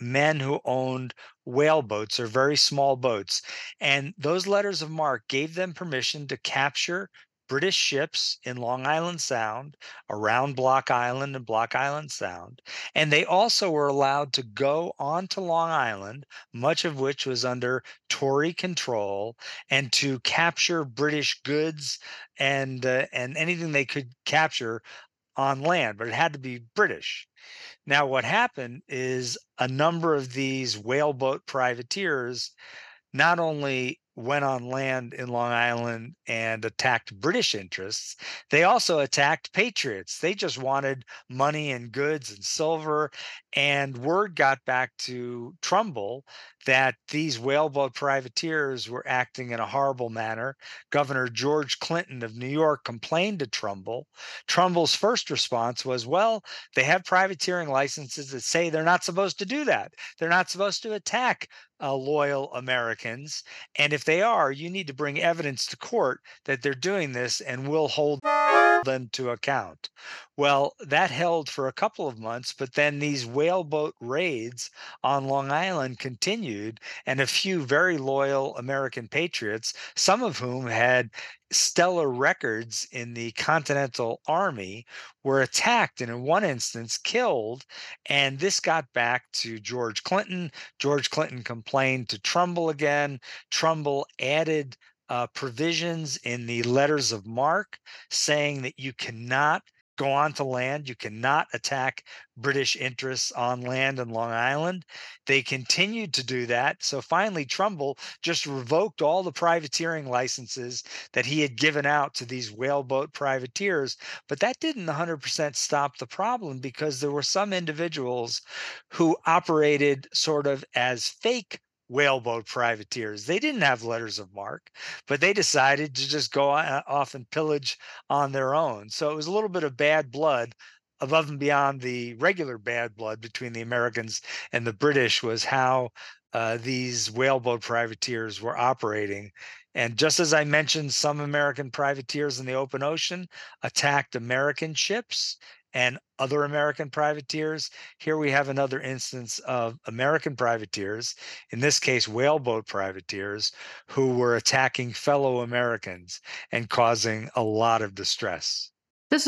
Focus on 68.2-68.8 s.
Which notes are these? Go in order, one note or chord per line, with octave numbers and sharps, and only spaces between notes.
D4 D#5
C#5
F4 G#4 D5
D#5